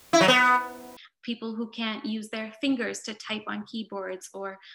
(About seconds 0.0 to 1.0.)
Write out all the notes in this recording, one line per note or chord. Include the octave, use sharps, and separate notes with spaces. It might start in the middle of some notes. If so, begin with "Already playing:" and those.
E4
F#3
B3